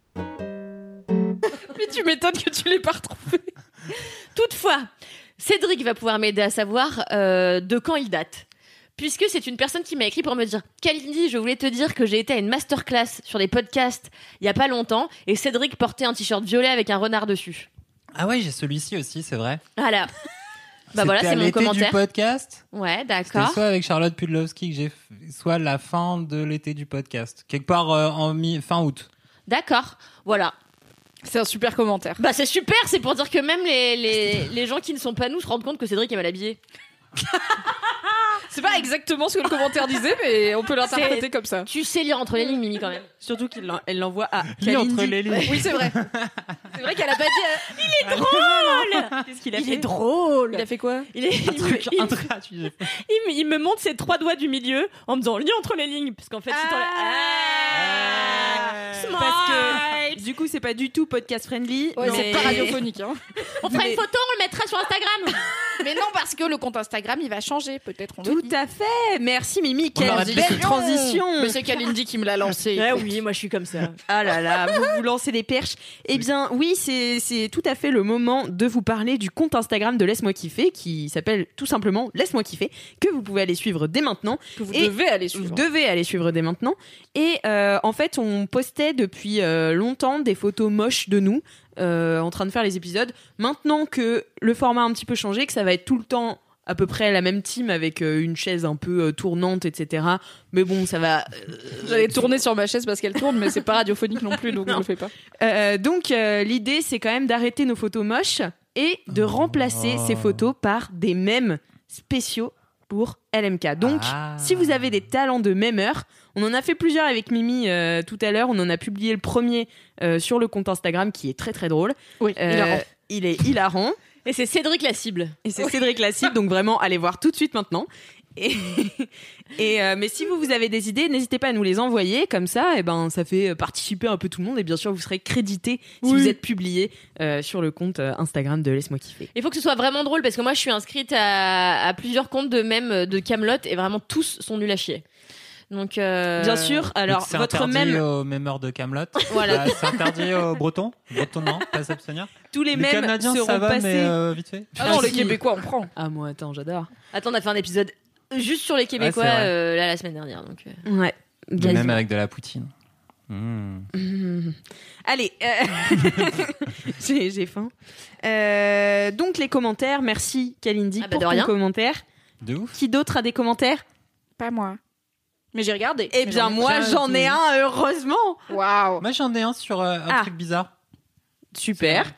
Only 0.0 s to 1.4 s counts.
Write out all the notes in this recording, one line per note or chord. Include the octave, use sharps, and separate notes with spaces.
B3 C#4 D#4 B4 C#5
G3 C5 D#5
F#3 G3 A3 G4 A4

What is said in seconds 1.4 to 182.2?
Mais tu m'étonnes que tu l'aies pas retrouvé. toutefois, Cédric va pouvoir m'aider à savoir euh, de quand il date. Puisque c'est une personne qui m'a écrit pour me dire Kalindi, je voulais te dire que j'ai été à une masterclass sur les podcasts il y a pas longtemps et Cédric portait un t-shirt violet avec un renard dessus. Ah ouais, j'ai celui-ci aussi, c'est vrai. Voilà. Bah voilà, C'était c'est mon l'été commentaire. du podcast. Ouais, d'accord. soit avec Charlotte Pudlowski que j'ai fait, soit la fin de l'été du podcast. Quelque part euh, en mi fin août. D'accord. Voilà. C'est un super commentaire. Bah c'est super, c'est pour dire que même les, les, les gens qui ne sont pas nous se rendent compte que Cédric est mal habillé. C'est pas exactement ce que le commentaire disait, mais on peut l'interpréter comme ça. Tu sais lire entre les lignes, Mimi, quand même. Surtout qu'elle l'en- elle l'envoie à Lis entre les lignes. Oui, c'est vrai. C'est vrai qu'elle a pas dit. euh, Qu'est-ce qu'il a Il fait est drôle. Il a fait quoi Il, est- il me, il- il me- il me montre ses trois doigts du milieu en me disant lis entre les lignes. Parce qu'en fait, si t'en- Ah. Parce que du coup, c'est pas du tout podcast friendly. Ouais, mais- c'est pas radiophonique. Hein. On fera Mais- une photo, on le mettra sur Instagram. Mais non, parce que le compte Instagram il va changer. Peut-être on Tout à fait. Merci Mimi. Quelle belle transition. Mais c'est Kalindi qui me l'a lancé. Ah oui, moi je suis comme ça. Ah là là, vous vous lancez des perches. Eh bien, oui, c'est c'est tout à fait le moment de vous parler du compte Instagram de Laisse-moi kiffer, qui s'appelle tout simplement Laisse-moi kiffer, que vous pouvez aller suivre dès maintenant. Que vous Et devez aller Vous suivre. devez aller suivre dès maintenant. Et euh, en fait, on postait depuis euh, longtemps des photos moches de nous euh, en train de faire les épisodes. Maintenant que le format a un petit peu changé, que ça va être tout le temps à peu près la même team avec euh, une chaise un peu euh, tournante, etc. Mais bon, ça va. J'allais tourner sur ma chaise parce qu'elle tourne, mais c'est pas radiophonique non plus, donc je le fais pas. Euh, donc euh, l'idée c'est quand même d'arrêter nos photos moches et de remplacer ces photos par des mèmes spéciaux pour LMK. Donc Ah. si vous avez des talents de mémeurs, on en a fait plusieurs avec Mimi euh, tout à l'heure, on en a publié le premier euh, sur le compte Instagram qui est très très drôle. Oui, Euh, hilarant. il est hilarant Et c'est Cédric la cible. et c'est Cédric Lassib donc vraiment allez voir tout de suite maintenant. Et, et euh, mais si vous, vous avez des idées, n'hésitez pas à nous les envoyer comme ça. Et ben, ça fait participer un peu tout le monde et bien sûr vous serez crédité si vous êtes publié euh, sur le compte euh, Instagram de laisse-moi kiffer. Il faut que ce soit vraiment drôle parce que moi je suis inscrite à, à plusieurs comptes de même de Camelot et vraiment tous sont nuls à chier. Donc euh, Bien sûr. Alors c'est votre interdit même, aux mémeurs de Camelot. Voilà. c'est interdit aux Bretons. Bretons non, pas s'abstenir. tous les, Les mêmes Canadiens seront ça va, passés. mais euh, vite fait. Ah non, les si. Québécois, on prend. Ah moi attends, j'adore. Attends, on a fait un épisode juste sur les Québécois euh, là la semaine dernière. Donc. Ouais. Et Même avec de la poutine. Mmh. Allez, euh, j'ai faim. Euh, donc les commentaires, merci Kalindi Ah bah, pour ton commentaire. De ouf. Qui d'autre a des commentaires? Pas moi. Mais j'ai regardé. Eh bien, moi, j'en ai un, heureusement. Waouh. Moi, j'en ai un sur euh, un Ah. truc bizarre. Super.